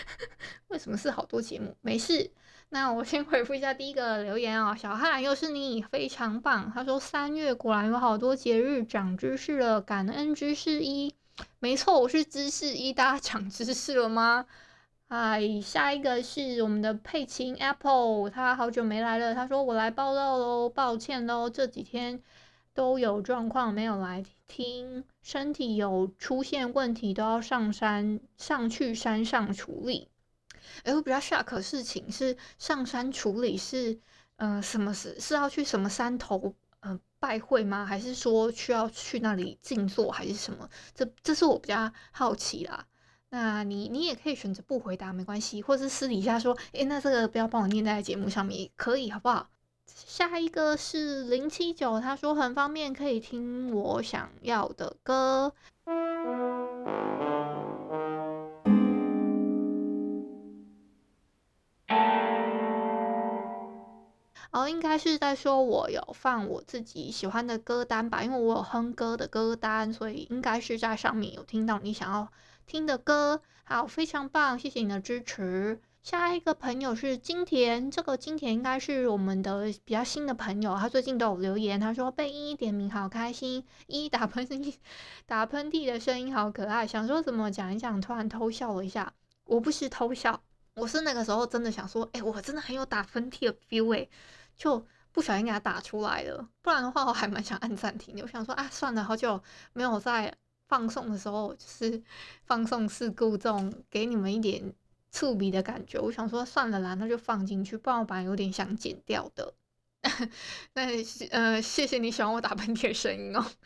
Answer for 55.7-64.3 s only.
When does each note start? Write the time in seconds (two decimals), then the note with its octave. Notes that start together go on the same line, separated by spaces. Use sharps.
55.87 E4
56.25 B3
56.85 G#1
57.18 D3
57.52 G#1
57.89 D#3
58.65 G#3 B3 C4 D4 G#4 D#5
61.90 G3 A3 A#3 G4 A4